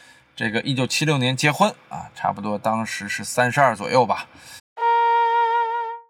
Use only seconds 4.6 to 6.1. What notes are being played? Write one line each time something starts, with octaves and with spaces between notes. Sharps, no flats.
A#4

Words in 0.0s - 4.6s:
这个一九七六年结婚啊，差不多当时是三十二左右吧，